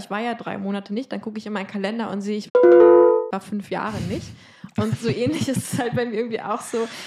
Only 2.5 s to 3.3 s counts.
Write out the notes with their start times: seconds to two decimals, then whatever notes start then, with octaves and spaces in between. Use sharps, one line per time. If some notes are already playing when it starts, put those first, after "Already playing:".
2.55 B4
2.63 F4
2.72 B4
2.80 A4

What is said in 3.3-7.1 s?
war fünf Jahre nicht. Und so ähnlich ist es halt bei mir irgendwie auch so